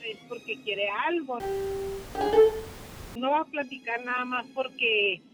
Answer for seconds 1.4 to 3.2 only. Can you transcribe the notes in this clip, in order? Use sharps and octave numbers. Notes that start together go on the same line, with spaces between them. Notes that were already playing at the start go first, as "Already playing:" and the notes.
Already playing: G4
G4
G#4
A4